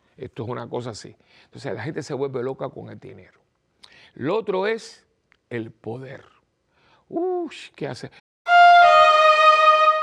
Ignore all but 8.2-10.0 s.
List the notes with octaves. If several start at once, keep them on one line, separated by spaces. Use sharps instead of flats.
F5
D#5